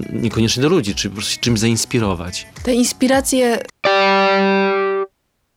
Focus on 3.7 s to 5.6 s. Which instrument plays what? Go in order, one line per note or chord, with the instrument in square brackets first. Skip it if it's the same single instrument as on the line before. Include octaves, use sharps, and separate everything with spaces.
[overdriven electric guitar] G4 D5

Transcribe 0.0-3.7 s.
niekoniecznie do ludzi, czy po prostu się czymś zainspirować? Te inspiracje